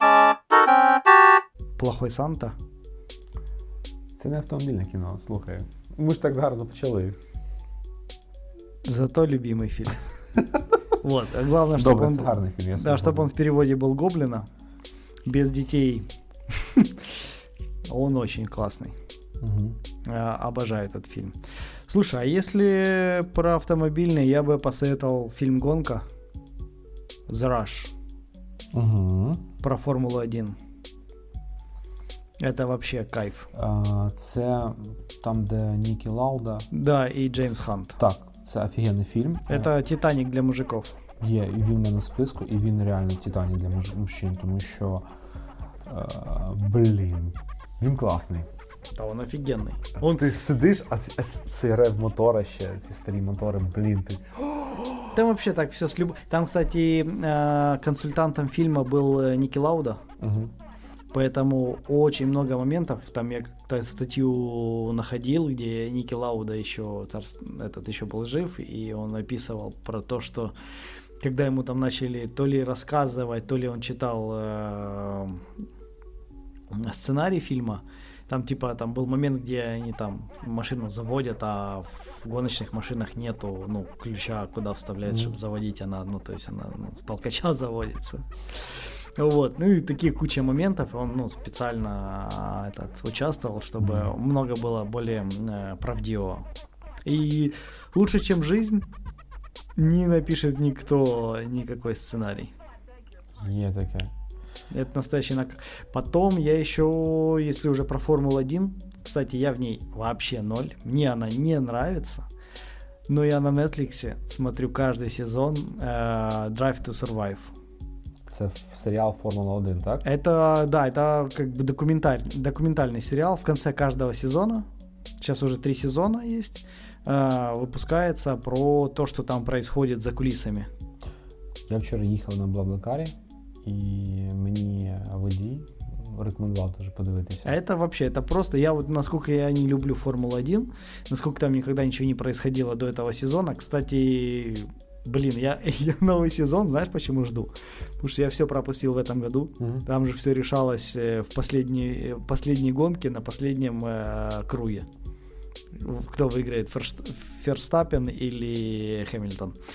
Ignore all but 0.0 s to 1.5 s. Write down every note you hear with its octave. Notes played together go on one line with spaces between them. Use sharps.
G#3 C#4 A5 D6
D#4 F#4 A4 A#4
C4 C#4 G5
F#4 G4 A5